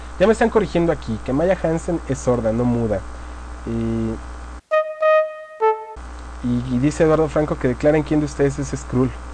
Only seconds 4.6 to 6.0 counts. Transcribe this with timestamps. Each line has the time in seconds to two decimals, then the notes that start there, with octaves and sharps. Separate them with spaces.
4.72 D#5
5.02 D#5
5.61 A4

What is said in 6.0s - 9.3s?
y, y dice Eduardo Franco que declaren quién de ustedes es Skrull.